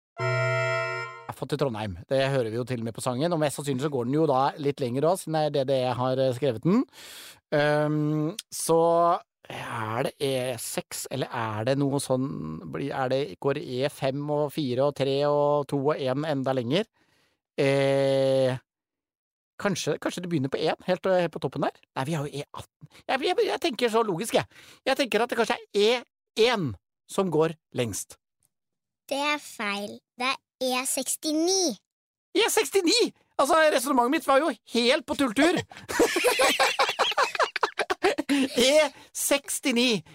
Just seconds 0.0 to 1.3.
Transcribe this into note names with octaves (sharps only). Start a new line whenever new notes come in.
B2 A#4 E5 C6